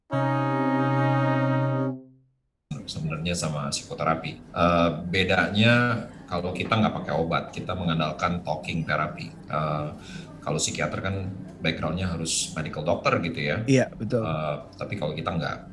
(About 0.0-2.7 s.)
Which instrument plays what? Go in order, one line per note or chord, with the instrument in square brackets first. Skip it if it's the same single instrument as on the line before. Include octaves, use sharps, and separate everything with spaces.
[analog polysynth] C3 [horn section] C#4 D#4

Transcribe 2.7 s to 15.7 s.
sebenarnya sama psikoterapi. Uh, bedanya kalau kita nggak pakai obat, kita mengandalkan talking therapy. Uh, kalau psikiater kan backgroundnya harus medical doctor gitu ya. Iya betul. Uh, tapi kalau kita nggak,